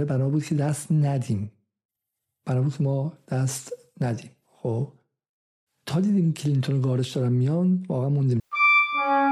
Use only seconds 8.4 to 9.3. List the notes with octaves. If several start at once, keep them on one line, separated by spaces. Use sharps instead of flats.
D6
C#4